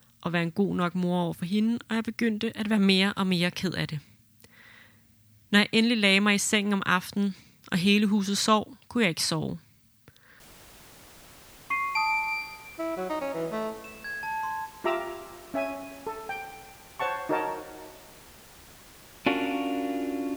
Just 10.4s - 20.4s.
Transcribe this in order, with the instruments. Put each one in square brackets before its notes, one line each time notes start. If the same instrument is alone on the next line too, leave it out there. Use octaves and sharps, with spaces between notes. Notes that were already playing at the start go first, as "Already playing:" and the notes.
[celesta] C#6 C7 D#7
[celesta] A5 D#6 [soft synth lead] D7
[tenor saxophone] E4
F#3
D#4
C#4
E3
A3
[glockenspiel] E7
G#6
A5
C6
[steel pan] F4 G4 E5 A#5 D6 E6
C#4 E5 G#5
A4
G5
C5 C#5 F#5 A5 C#6
D#4 F#4 A#4 C#5 D#5 A5
[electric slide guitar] C#4 D4 F4 F#4 A#4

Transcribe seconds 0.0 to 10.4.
og være en god nok mor over for hende, og jeg begyndte at være mere og mere ked af det. Når jeg endelig lagde mig i sengen om aftenen, og hele huset sov, kunne jeg ikke sove.